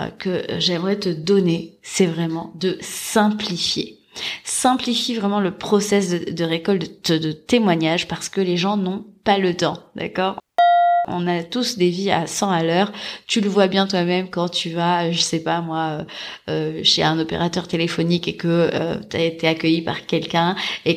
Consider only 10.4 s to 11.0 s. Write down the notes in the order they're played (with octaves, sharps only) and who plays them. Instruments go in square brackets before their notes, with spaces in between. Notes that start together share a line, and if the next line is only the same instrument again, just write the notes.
[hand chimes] F5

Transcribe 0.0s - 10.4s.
que j'aimerais te donner, c'est vraiment de simplifier simplifie vraiment le process de, récolte de, témoignages parce que les gens n'ont pas le temps, d'accord?